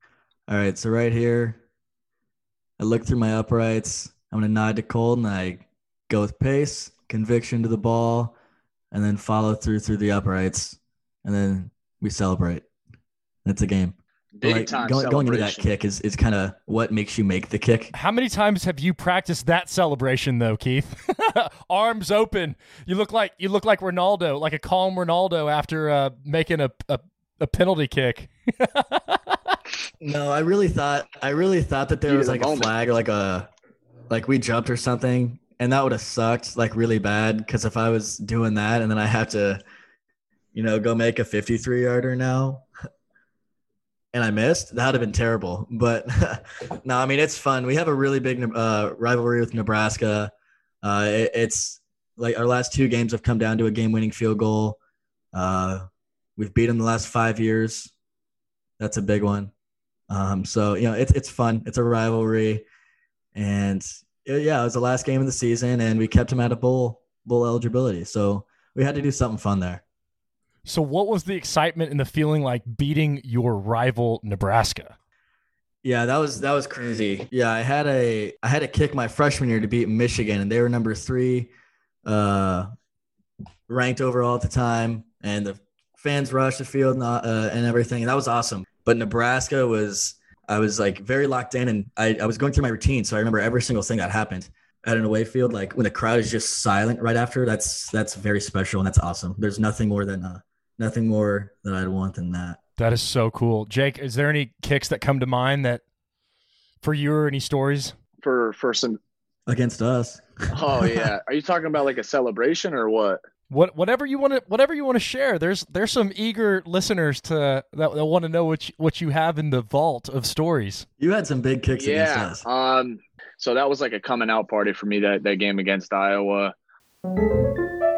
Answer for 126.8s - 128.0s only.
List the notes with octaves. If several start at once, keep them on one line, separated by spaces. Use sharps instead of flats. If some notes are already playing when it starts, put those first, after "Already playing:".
F#3
D2 G#3 A3 G#4 A4 B6
G#1 F2 B2 A4 C5
C#5
F4 A6
D5 E5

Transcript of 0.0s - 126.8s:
All right, so right here, I look through my uprights. I'm gonna nod to Colten. I go with pace, conviction to the ball, and then follow through through the uprights, and then we celebrate. It's a game. Big like, time going, going into that kick is, is kind of what makes you make the kick. How many times have you practiced that celebration though, Keith? Arms open. You look like you look like Ronaldo, like a calm Ronaldo after uh, making a, a a penalty kick. no, I really thought I really thought that there was like a flag or like a like we jumped or something, and that would have sucked like really bad. Because if I was doing that and then I have to, you know, go make a 53 yarder now, and I missed, that would have been terrible. But no, I mean it's fun. We have a really big uh, rivalry with Nebraska. Uh, it, it's like our last two games have come down to a game-winning field goal. Uh, we've beat them the last five years. That's a big one. Um, so you know, it's it's fun. It's a rivalry, and it, yeah, it was the last game of the season, and we kept him out of bowl bowl eligibility. So we had to do something fun there. So, what was the excitement and the feeling like beating your rival Nebraska? Yeah, that was that was crazy. Yeah, I had a I had to kick my freshman year to beat Michigan, and they were number three, uh, ranked overall at the time, and the fans rushed the field and, uh, and everything, and that was awesome. But Nebraska was, I was like very locked in, and I, I was going through my routine, so I remember every single thing that happened at an away field. Like when the crowd is just silent right after, that's that's very special and that's awesome. There's nothing more than uh, nothing more that I'd want than that. That is so cool, Jake. Is there any kicks that come to mind that for you or any stories for for some against us? oh yeah, are you talking about like a celebration or what? What whatever you want to whatever you want to share there's there's some eager listeners to that, that want to know what you, what you have in the vault of stories. You had some big kicks yeah, against us. um so that was like a coming out party for me that that game against iowa.